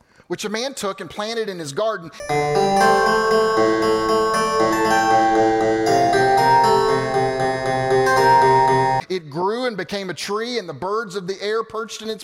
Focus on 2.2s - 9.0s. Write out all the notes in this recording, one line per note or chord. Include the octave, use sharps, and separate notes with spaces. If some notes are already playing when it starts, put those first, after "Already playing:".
Already playing: D5
D3
G3
D5
A3 C5
A3
A3
A2
A3
A3
A3 D5
A2
A5
A3
G5
A2
A2
A2
C3 F5
C3 G4
C3 A#4
A3 A4
C3
C3
C3
C3
C3
C5
C3 A#4
C3
C3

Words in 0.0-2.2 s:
which a man took and planted in his garden.